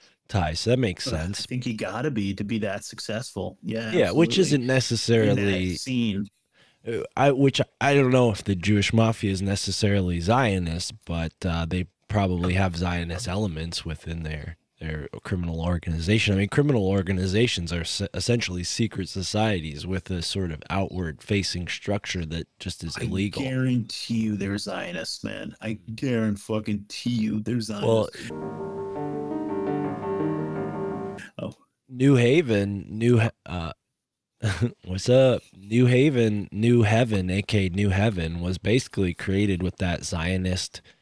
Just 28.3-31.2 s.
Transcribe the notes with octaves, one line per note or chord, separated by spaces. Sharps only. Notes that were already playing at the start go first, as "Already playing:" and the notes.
Already playing: G2 D#3 A#3
A1
G2
G2
D3
A3
D#4
G2
D3
A1
G2
D#3
A#3
A1
G2
A1